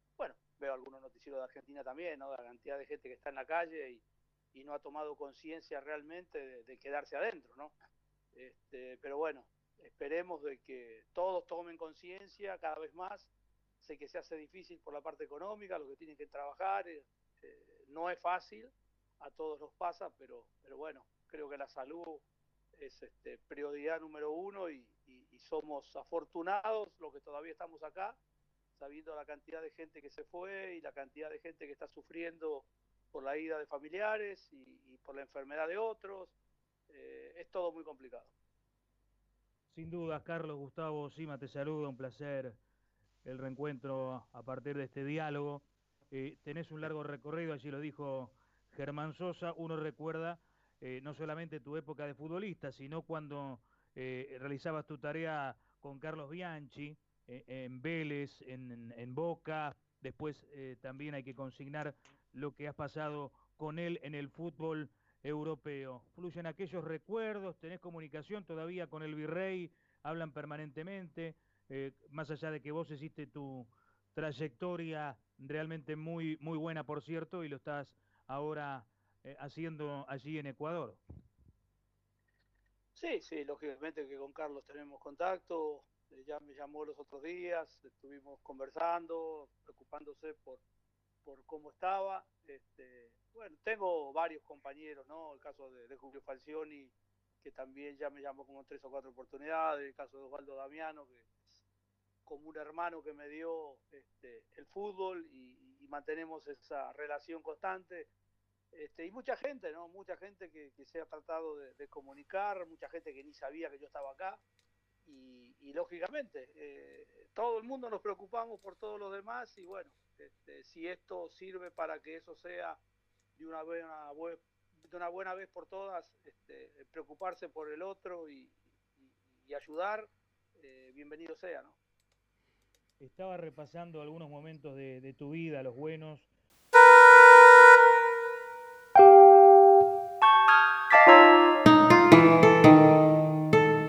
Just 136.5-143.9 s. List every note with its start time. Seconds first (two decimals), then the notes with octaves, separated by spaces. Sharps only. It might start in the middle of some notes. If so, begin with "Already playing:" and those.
136.74 A#4 B4
138.96 G4 F5 G5
140.22 A5 C#6 G6
140.48 D#6 F6 G6 G#6
140.91 D#5 F5 A5 D6 A6 B6
141.07 D#4 F4 C#5 A#5 E6 G#6
141.66 D#4
141.90 F4
142.12 E3
142.43 A4
142.64 D#3
143.53 A4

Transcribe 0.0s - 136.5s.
bueno, veo algunos noticieros de Argentina también, ¿no? La cantidad de gente que está en la calle y, no ha tomado conciencia realmente de, quedarse adentro, ¿no? Este, pero bueno, esperemos de que todos tomen conciencia cada vez más. Sé que se hace difícil por la parte económica, los que tienen que trabajar, eh, no es fácil, a todos nos pasa, pero, pero bueno, creo que la salud es este, prioridad número uno y somos afortunados los que todavía estamos acá sabiendo la cantidad de gente que se fue y la cantidad de gente que está sufriendo por la ida de familiares y, por la enfermedad de otros. Eh, es todo muy complicado. Sin duda, Carlos Gustavo Sima te saluda, un placer el reencuentro a partir de este diálogo. Eh, tenés un largo recorrido, allí lo dijo Germán Sosa, uno recuerda eh, no solamente tu época de futbolista, sino cuando realizabas tu tarea con Carlos Bianchi, eh, en Vélez, en, Boca, después eh, también hay que consignar lo que has pasado con él en el fútbol europeo. Fluyen aquellos recuerdos, tenés comunicación todavía con el virrey, hablan permanentemente. eh, más allá de que vos hiciste tu trayectoria realmente muy, muy buena, por cierto, y lo estás ahora eh, haciendo allí en Ecuador. Sí, sí, lógicamente que con Carlos tenemos contacto, eh, ya me llamó los otros días, estuvimos conversando, preocupándose por, por cómo estaba. Este, bueno, tengo varios compañeros, ¿no? El caso de, Julio Falcioni, que también ya me llamó como tres o cuatro oportunidades, el caso de Osvaldo Damiano, que es como un hermano que me dio este, el fútbol y, mantenemos esa relación constante. Este, y mucha gente, ¿no? Mucha gente que, se ha tratado de, comunicar, mucha gente que ni sabía que yo estaba acá. Y, lógicamente, eh, todo el mundo nos preocupamos por todos los demás y bueno, este, si esto sirve para que eso sea de una buena, de una buena vez por todas, este, preocuparse por el otro y, ayudar, eh, bienvenido sea, ¿no? Estaba repasando algunos momentos de, tu vida, los buenos